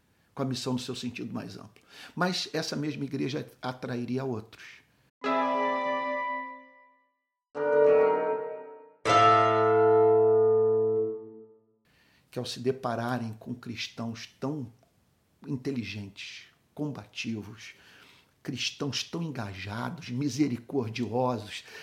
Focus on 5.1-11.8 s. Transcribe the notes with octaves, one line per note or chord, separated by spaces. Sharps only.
C4 G#4 D5 E5 B5
D3 B3 D4 A#4
A#4 D#5
C3 F#3 A#4
D#4 A4
A2 A4 E5 F5